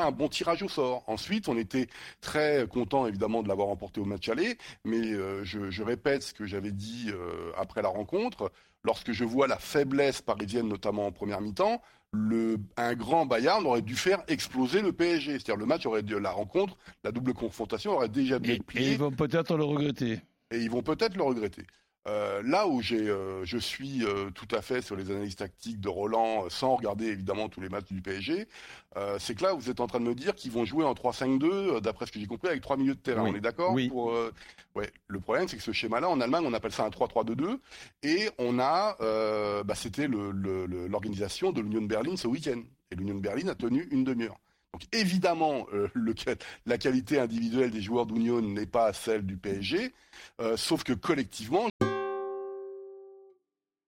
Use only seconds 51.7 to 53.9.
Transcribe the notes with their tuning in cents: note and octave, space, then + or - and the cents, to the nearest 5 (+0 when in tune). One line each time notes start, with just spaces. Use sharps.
G4 -10 C#5 -45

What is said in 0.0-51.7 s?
un bon tirage au sort. Ensuite, on était très content évidemment de l'avoir emporté au match aller, mais je, répète ce que j'avais dit après la rencontre lorsque je vois la faiblesse parisienne, notamment en première mi-temps, le, un grand Bayern aurait dû faire exploser le PSG. C'est-à-dire le match aurait dû, la rencontre, la double confrontation aurait déjà bien plié. Et ils vont peut-être le regretter. Et ils vont peut-être le regretter. Euh, là où j'ai, euh, je suis euh, tout à fait sur les analyses tactiques de Roland, sans regarder évidemment tous les matchs du PSG, c'est que là vous êtes en train de me dire qu'ils vont jouer en 3-5-2, d'après ce que j'ai compris, avec trois milieux de terrain. On est d'accord oui. pour, ouais. Le problème, c'est que ce schéma-là, en Allemagne, on appelle ça un 3-3-2-2, et on a, bah, c'était l'organisation le, de l'Union de Berlin ce week-end. Et l'Union de Berlin a tenu une demi-heure. Donc évidemment, le, la qualité individuelle des joueurs d'Union n'est pas celle du PSG, euh, sauf que collectivement,